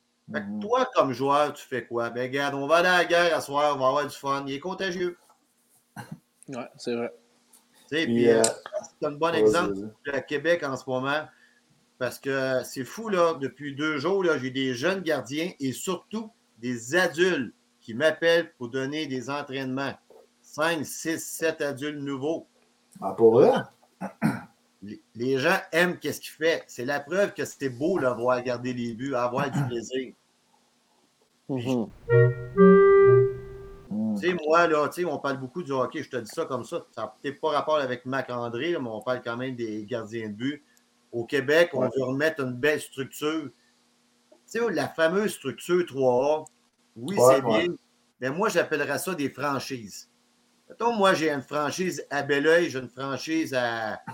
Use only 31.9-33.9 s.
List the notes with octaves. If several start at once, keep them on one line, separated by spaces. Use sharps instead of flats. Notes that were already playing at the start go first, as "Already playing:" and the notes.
B2 A#4
F#3 G4
B2